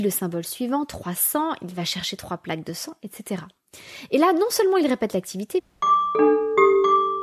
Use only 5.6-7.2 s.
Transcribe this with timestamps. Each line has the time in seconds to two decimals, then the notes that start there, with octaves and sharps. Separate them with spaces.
5.82 D6
6.15 D4 A4
6.57 G4 D#6
6.84 D6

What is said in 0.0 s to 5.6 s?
le symbole suivant, 300, il va chercher trois plaques de sang, etc. Et là, non seulement il répète l'activité,